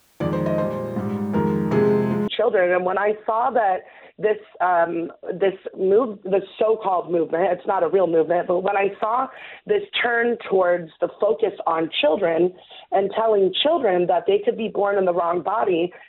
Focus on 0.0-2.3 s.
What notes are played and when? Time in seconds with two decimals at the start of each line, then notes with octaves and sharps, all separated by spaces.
0.20 F2 D#3 G#3 D5
0.33 C5
0.46 D#5
0.58 A#2 G3 C5
0.96 G#2 G3
1.34 F2 D#3 G#3 A#4
1.71 C3 F3 G#3 G#4
2.10 F3 G#3